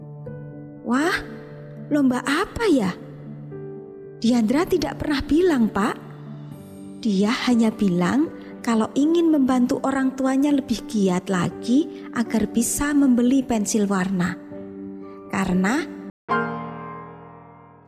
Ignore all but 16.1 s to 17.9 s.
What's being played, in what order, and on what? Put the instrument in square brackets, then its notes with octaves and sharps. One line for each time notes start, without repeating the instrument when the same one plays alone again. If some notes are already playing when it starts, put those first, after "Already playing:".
[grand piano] E1 A#3 G#4 C6 F6 G6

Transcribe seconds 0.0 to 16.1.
Wah, lomba apa ya? Diandra tidak pernah bilang, Pak. Dia hanya bilang kalau ingin membantu orang tuanya lebih giat lagi agar bisa membeli pensil warna. Karena